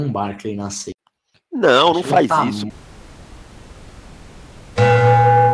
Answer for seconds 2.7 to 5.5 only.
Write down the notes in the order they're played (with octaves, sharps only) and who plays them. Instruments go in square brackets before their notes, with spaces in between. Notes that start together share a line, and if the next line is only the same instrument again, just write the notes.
[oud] A#2 [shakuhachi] B4